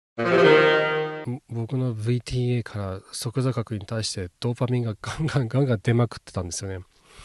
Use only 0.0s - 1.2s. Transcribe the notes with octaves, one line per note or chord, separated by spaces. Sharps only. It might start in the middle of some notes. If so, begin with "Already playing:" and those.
A#2
F3
C3
F3
D#3